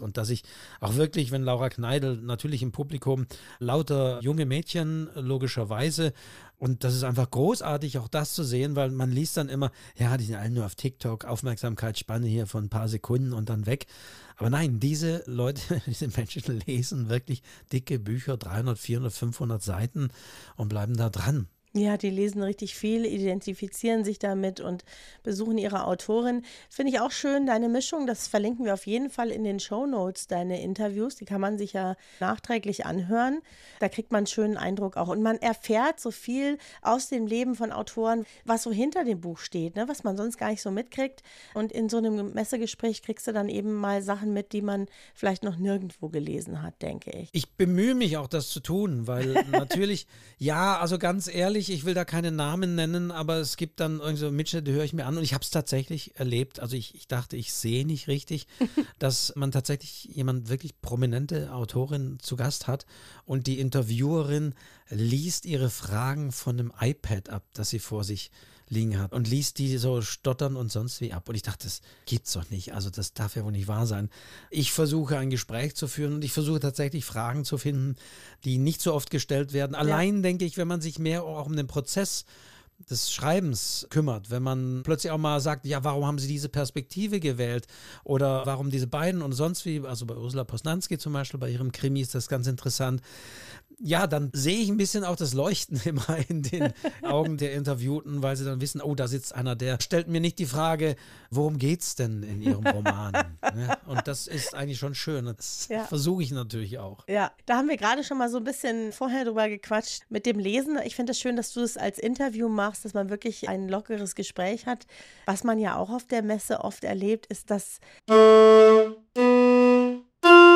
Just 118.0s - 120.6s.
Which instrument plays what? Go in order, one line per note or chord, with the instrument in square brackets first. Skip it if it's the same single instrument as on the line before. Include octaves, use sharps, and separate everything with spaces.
[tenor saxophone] A3
B3
F4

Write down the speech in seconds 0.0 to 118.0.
Und dass ich auch wirklich, wenn Laura Kneidel natürlich im Publikum lauter junge Mädchen logischerweise und das ist einfach großartig, auch das zu sehen, weil man liest dann immer, ja, die sind alle nur auf TikTok, Aufmerksamkeitsspanne hier von ein paar Sekunden und dann weg. Aber nein, diese Leute, diese Menschen lesen wirklich dicke Bücher, 300, 400, 500 Seiten und bleiben da dran. Ja, die lesen richtig viel, identifizieren sich damit und besuchen ihre Autorin. Finde ich auch schön, deine Mischung. Das verlinken wir auf jeden Fall in den Show Notes, deine Interviews. Die kann man sich ja nachträglich anhören. Da kriegt man einen schönen Eindruck auch. Und man erfährt so viel aus dem Leben von Autoren, was so hinter dem Buch steht, ne? was man sonst gar nicht so mitkriegt. Und in so einem Messegespräch kriegst du dann eben mal Sachen mit, die man vielleicht noch nirgendwo gelesen hat, denke ich. Ich bemühe mich auch, das zu tun, weil natürlich, ja, also ganz ehrlich, ehrlich, ich will da keine Namen nennen, aber es gibt dann irgendwie so Mitschnitte, die höre ich mir an und ich habe es tatsächlich erlebt. Also ich, ich dachte, ich sehe nicht richtig, dass man tatsächlich jemand wirklich prominente Autorin zu Gast hat und die Interviewerin liest ihre Fragen von einem iPad ab, das sie vor sich liegen hat und liest die so stottern und sonst wie ab. Und ich dachte, das gibt's doch nicht. Also das darf ja wohl nicht wahr sein. Ich versuche ein Gespräch zu führen und ich versuche tatsächlich Fragen zu finden, die nicht so oft gestellt werden. Allein ja. denke ich, wenn man sich mehr auch um den Prozess des Schreibens kümmert, wenn man plötzlich auch mal sagt, ja, warum haben Sie diese Perspektive gewählt oder warum diese beiden und sonst wie, also bei Ursula Posnanski zum Beispiel, bei ihrem Krimi ist das ganz interessant ja, dann sehe ich ein bisschen auch das Leuchten immer in den Augen der Interviewten, weil sie dann wissen, oh, da sitzt einer, der stellt mir nicht die Frage, worum geht's denn in ihrem Roman? ja, und das ist eigentlich schon schön. Das ja. versuche ich natürlich auch. Ja, da haben wir gerade schon mal so ein bisschen vorher drüber gequatscht mit dem Lesen. Ich finde es schön, dass du es als Interview machst, dass man wirklich ein lockeres Gespräch hat. Was man ja auch auf der Messe oft erlebt, ist, dass